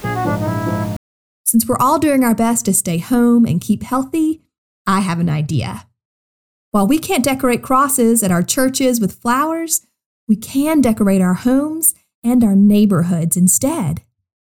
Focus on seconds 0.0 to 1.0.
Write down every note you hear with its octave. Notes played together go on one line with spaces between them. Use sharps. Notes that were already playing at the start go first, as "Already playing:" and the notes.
A#1 G#4
F#4
G#2 F3 D4
D#4
A#1 E4
G#2 F3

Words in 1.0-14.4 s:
Since we're all doing our best to stay home and keep healthy, I have an idea. While we can't decorate crosses at our churches with flowers, we can decorate our homes and our neighborhoods instead.